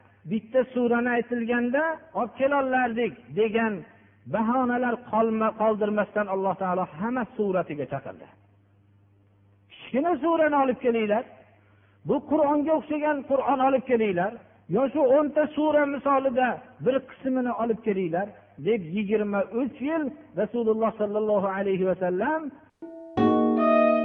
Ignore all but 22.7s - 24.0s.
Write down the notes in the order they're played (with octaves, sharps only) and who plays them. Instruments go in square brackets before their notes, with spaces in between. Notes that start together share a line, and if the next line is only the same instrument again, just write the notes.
[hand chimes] E4
[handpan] A#3 D#4 [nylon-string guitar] F#4 [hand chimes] G#4
[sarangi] D#5 [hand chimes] E5 D#6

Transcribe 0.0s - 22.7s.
bitta surani aytilganda olib kelolardik degan bahonalar qoldirmasdan alloh taolo hamma suratiga chaqirdi. Kichkina surani olib kelinglar bu qur'onga o'xshagan qur'on olib kelinglar yo shu o'nta sura misolida bir qismini olib kelinglar deb yigirma uch yil rasululloh sollallohu alayhi vasallam